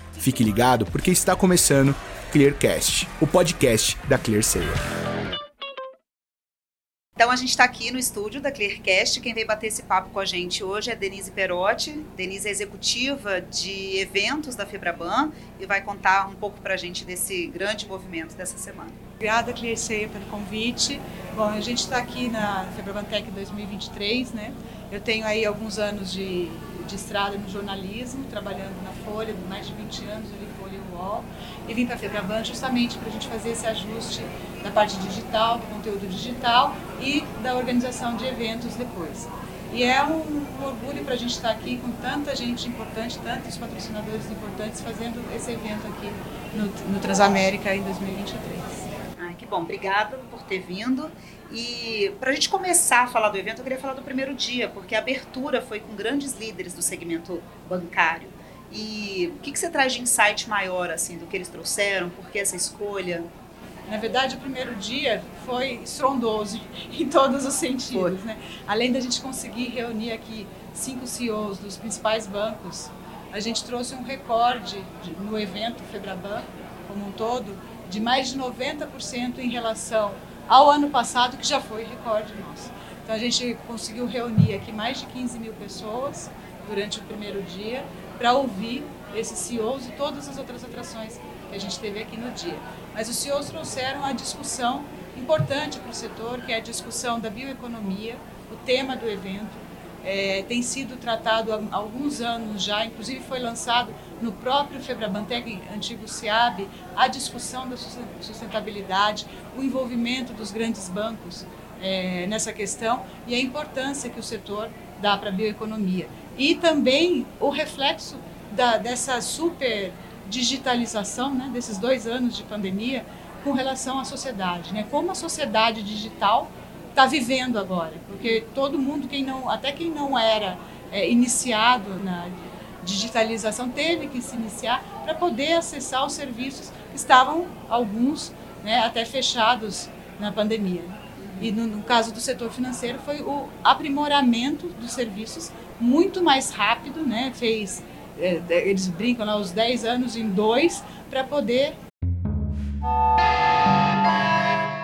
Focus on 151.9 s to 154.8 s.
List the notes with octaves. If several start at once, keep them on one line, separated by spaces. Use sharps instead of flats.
F2
D2 G#3
B3 A5
F4 G#4
D3 G3
E4 C#5 F5 B5